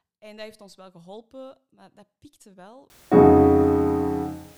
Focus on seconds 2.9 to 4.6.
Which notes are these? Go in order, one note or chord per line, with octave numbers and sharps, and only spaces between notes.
F2 C#3 G#3 D#4 F#4